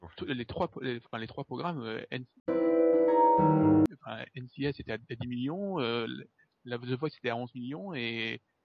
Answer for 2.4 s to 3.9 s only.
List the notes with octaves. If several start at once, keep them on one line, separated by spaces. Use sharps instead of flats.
C4 E4 B4 D5
D4 E4
G#4 C#5 A#5
D#2 G3 F#4
G#2 F5